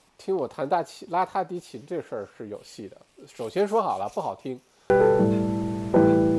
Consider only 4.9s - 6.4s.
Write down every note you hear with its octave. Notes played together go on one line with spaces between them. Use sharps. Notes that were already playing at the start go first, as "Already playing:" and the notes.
Already playing: B2 G3 G4 B4
A4
A2 G3
A2 E3 G3 G4 B4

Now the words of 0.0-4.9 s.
听我弹大提拉他提琴这事儿是有戏的。首先说好了，不好听，